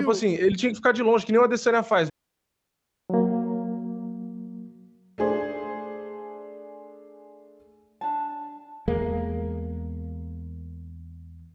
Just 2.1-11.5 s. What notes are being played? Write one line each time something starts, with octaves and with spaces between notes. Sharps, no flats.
F#3 A#3
A3 D4 G#4 C5
D4 A5
E2 G#3 A#3